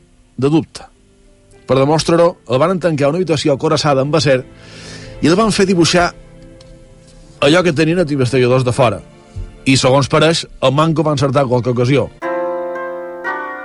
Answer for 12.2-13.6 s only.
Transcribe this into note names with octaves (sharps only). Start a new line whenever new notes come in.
F3 C4 E4
C5
D4 F#4 A#4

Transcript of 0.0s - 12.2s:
de dubte. Per demostrar-ho, el van tancar a una habitació acorassada amb acer i el van fer dibuixar allò que tenien els investigadors de fora. I, segons pareix, el Manco va encertar en qualque ocasió.